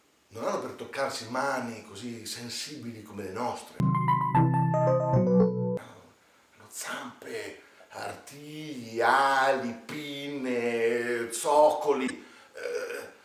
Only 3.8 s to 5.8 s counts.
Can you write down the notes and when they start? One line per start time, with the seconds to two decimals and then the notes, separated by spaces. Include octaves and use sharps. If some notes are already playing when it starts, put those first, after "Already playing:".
Already playing: C3 D#3 F#3 C6
3.95 C6
4.08 B5
4.21 B5
4.34 C3 E3 A5
4.54 A5
4.74 D#5
4.87 C5
5.00 D#5
5.13 B2 F#3 C5
5.27 B4
5.40 A4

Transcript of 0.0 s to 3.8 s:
non hanno per toccarsi mani così sensibili come le nostre,